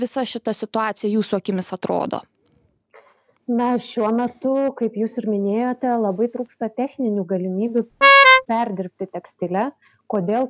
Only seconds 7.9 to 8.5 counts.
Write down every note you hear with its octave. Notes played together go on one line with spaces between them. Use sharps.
C#5
C5